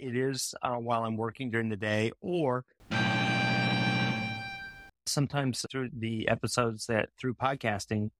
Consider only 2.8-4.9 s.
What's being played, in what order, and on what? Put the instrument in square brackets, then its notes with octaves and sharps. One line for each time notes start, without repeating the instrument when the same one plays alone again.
[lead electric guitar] B1 A2 [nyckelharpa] G5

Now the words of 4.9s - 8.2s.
sometimes through the episodes that through podcasting,